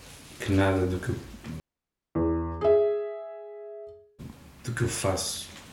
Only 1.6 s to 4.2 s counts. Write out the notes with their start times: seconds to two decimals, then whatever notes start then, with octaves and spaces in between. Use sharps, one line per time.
2.15 E2
2.61 G#4 E5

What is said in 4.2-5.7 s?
do que eu faço